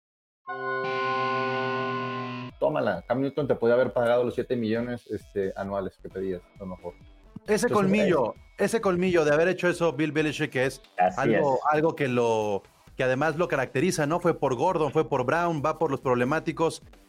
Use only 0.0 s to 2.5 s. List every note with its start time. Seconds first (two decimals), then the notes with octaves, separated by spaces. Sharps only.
0.48 C3 F#5 C6
0.84 B2 G5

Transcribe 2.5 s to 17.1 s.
Tómala. Cam Newton te podía haber pagado los 7 millones este, anuales que pedías, a lo mejor. Ese Entonces, colmillo, ese colmillo de haber hecho eso Bill Belichick que es Así algo, es. algo que lo que además lo caracteriza, ¿no? Fue por Gordon, fue por Brown, va por los problemáticos.